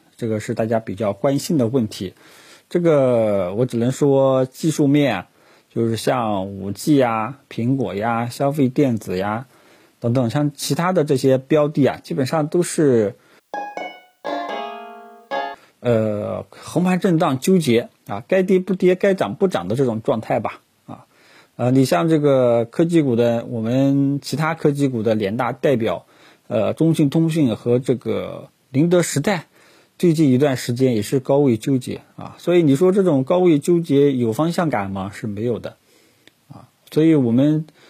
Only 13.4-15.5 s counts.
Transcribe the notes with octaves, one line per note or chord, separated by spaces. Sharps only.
G#5
F#5
C#4 D4 F4
A3 A#3 G#4
C#4 G#4 F5 A5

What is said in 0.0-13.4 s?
这个是大家比较关心的问题。这个我只能说技术面，就是像五 G 呀、苹果呀、消费电子呀 等等，像其他的这些标的啊，基本上都是